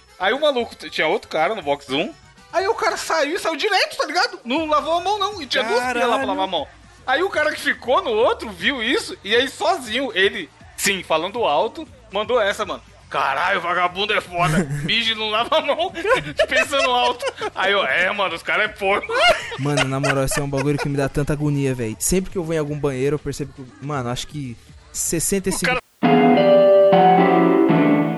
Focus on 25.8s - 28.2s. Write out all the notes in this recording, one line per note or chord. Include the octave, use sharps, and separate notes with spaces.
F2 D3 E3 B3 G#4 F5
G4 D5
F3 G4 F#5 G5
C#4 E4 F#4 G4 C5
D3 E3 A3 D4